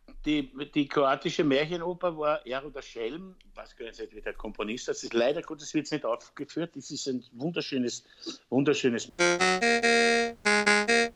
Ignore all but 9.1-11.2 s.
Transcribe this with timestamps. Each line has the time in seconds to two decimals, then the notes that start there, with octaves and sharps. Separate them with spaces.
9.19 F3
9.40 F#3
9.62 A#3
9.83 A#3
10.45 G#3
10.66 G#3
10.88 A#3